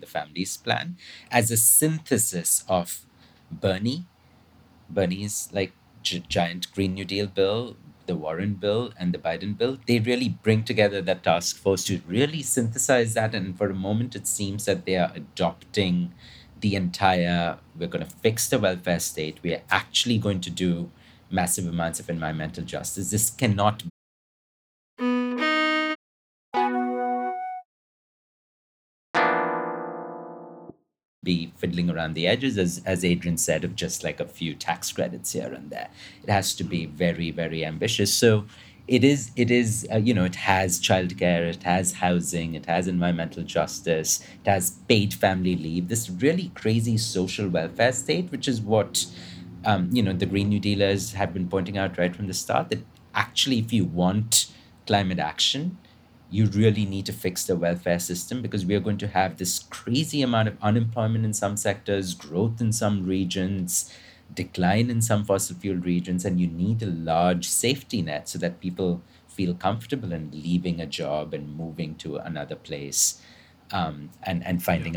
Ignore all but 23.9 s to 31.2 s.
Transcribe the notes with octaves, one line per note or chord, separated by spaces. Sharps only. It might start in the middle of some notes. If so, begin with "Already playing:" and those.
B3
D#4
B3 F#4 G#5
F#5
E3 F3 A#3 B3 D4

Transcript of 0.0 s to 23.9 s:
the Families Plan as a synthesis of Bernie, Bernie's like g- giant Green New Deal bill, the Warren bill and the Biden bill, they really bring together that task force to really synthesize that. And for a moment, it seems that they are adopting the entire we're going to fix the welfare state, we're actually going to do massive amounts of environmental justice. This cannot